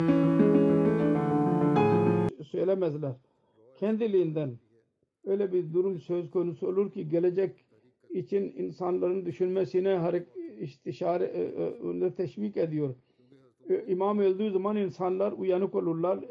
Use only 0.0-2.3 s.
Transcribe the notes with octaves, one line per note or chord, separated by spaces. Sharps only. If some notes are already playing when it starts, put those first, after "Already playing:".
Already playing: E3
C#4
E3
G#3
C#4
E3
A3
D4
D3
D3
F3
D3
A2 G#4 G#5
F3
F3